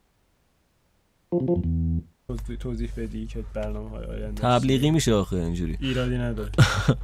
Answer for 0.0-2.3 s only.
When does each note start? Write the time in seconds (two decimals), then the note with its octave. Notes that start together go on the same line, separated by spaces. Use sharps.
1.32 F3
1.40 C3
1.48 F3
1.56 F2
1.64 E2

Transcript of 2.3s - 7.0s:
توضیح- بدی که برنامه های آینده تبلیغی میشه آخه اینجوری ایرادی نداره